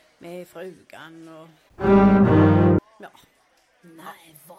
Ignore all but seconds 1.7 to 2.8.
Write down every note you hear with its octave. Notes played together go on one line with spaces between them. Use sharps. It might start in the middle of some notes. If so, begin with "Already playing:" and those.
G#1 G3 G#3
G2 D#3 F3